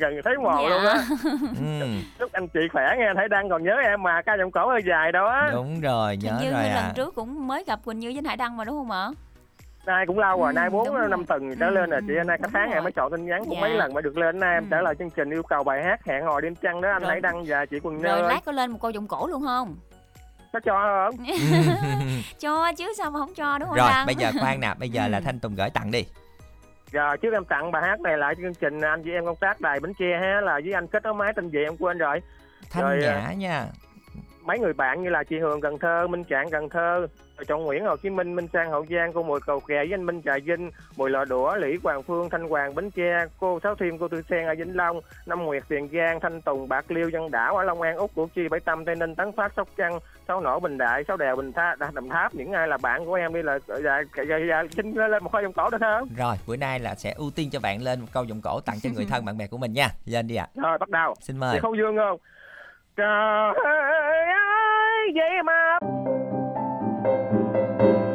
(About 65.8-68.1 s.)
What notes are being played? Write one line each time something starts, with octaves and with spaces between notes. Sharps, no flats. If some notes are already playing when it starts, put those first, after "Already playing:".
C3 G3 D5 G5
C5 E5
C3 G3 D5 G5
E5 A5
A2 G3 D5 G5
G5
C5 E5
A2 G3
C5 E5
A2 G3 C5 E5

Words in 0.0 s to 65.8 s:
gần thấy mồ Dạ. luôn á. Ừ, Chúc anh chị khỏe nghe Hải đăng còn nhớ em mà ca giọng cổ hơi dài đó. Đúng rồi nhớ như rồi lần à. trước cũng mới gặp Quỳnh Như với Hải Đăng mà đúng không ạ? Nay cũng lâu rồi Ừ, nay bốn rồi. năm tuần trở Ừ, lên rồi chị ừ, nay cả tháng rồi. em mới chọn tin nhắn cũng Dạ. mấy lần mới được lên nay em Ừ. trả lời chương trình yêu cầu bài hát hẹn hò đêm trăng đó anh Rồi. Hải đăng và chị Quỳnh Rồi lát có lên một câu giọng cổ luôn không? có cho không cho chứ sao mà không cho đúng không rồi Đăng? bây giờ khoan nè bây giờ là Ừ. thanh tùng gửi tặng đi Giờ trước em tặng bài hát này lại chương trình anh chị em công tác đài Bến Tre ha là với anh kết nối máy tên gì em quên rồi thanh Rồi, nhã nha mấy người bạn như là chị Hường Cần Thơ, Minh Trạng Cần Thơ, chọn Nguyễn Hồ Chí Minh, Minh Sang Hậu Giang, cô Mùi Cầu Kè với anh Minh Trà Vinh, Mùi Lò Đũa, Lý Hoàng Phương, Thanh Hoàng, Bến Tre, cô Sáu Thiên, cô Tư Sen ở Vĩnh Long, Năm Nguyệt, Tiền Giang, Thanh Tùng, Bạc Liêu, Dân Đảo ở Long An, Úc, Củ Chi, Bảy Tâm, Tây Ninh, Tấn Phát, Sóc Trăng, Sáu Nổ, Bình Đại, Sáu Đèo, Bình Tha, Đồng Tháp, những ai là bạn của em đi là dạ, dạ, dạ, xin lên một khóa giọng cổ được không? Rồi, bữa nay là sẽ ưu tiên cho bạn lên một câu giọng cổ tặng cho người thân bạn bè của mình nha. Lên đi ạ. À. Rồi, bắt đầu. Xin mời. Khâu Dương không? Trời ơi, vậy mà